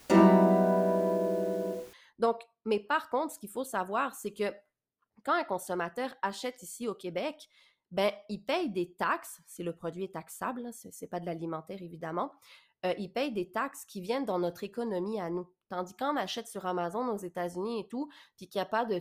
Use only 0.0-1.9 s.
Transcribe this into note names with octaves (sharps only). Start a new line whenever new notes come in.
F#3 G3 B3 D#4 E4